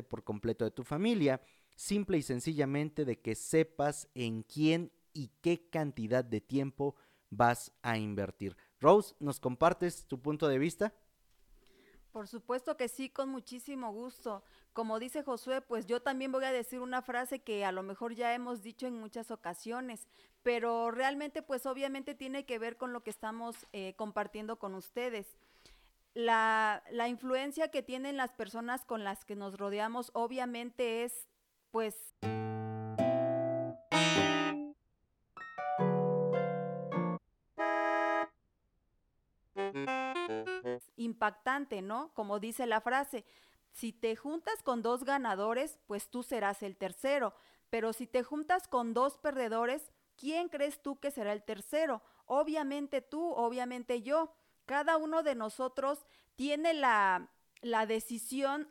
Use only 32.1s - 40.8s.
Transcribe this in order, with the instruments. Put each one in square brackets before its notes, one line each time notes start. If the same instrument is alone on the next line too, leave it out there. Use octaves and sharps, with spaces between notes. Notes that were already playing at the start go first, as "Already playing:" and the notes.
[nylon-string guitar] A2 A3
[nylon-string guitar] B2 C4 E4 [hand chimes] E5
[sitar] E3 D#4 [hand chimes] C#7
[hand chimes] D4 [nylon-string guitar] G4 B4 E5
[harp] E6 A#6
D5 F#5
D3 F#3 B3 G#4 B4
C5 F5 G6 A6
F3 A#3 D4 C#5
[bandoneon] E4 G#4 D#5
[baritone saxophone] G3
C#3
C4
F4
A2
F#4
B2